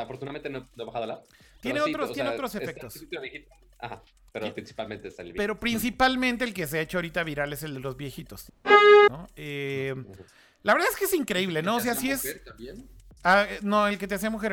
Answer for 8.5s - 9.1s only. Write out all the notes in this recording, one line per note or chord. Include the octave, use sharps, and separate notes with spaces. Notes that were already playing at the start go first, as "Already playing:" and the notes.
G#4